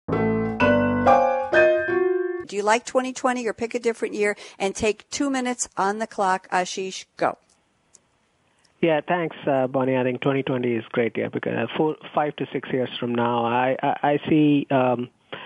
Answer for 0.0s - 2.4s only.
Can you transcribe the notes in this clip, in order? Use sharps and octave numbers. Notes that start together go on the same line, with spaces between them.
A1 A3
G1 D5 B5 F#6 E7
C5 C#5 F5 G5 G#5 D6
F4 D#5 G6 A6 D#7
F4 F#4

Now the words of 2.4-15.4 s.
Do you like 2020 or pick a different year and take two minutes on the clock? Ashish, go. Yeah, thanks, uh, Bonnie. I think 2020 is great year because uh, four, five to six years from now, I I, I see a um,